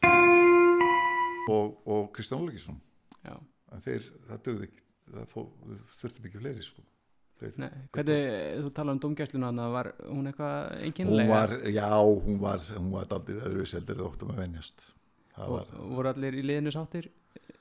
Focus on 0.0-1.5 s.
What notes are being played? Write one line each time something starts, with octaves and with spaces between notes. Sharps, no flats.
F4
B5